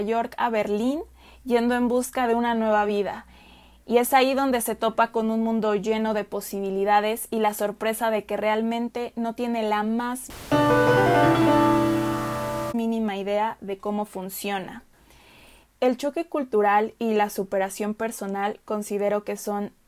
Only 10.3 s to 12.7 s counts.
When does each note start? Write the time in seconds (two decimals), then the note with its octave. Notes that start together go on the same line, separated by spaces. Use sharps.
10.52 B2 D4
10.69 A3 B4
10.87 B2 B4
10.97 G4
11.06 A3 F4
11.15 D4
11.23 B2 E4
11.35 E4
11.41 A3
11.47 D4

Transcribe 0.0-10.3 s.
York a Berlín yendo en busca de una nueva vida, y es ahí donde se topa con un mundo lleno de posibilidades y la sorpresa de que realmente no tiene la más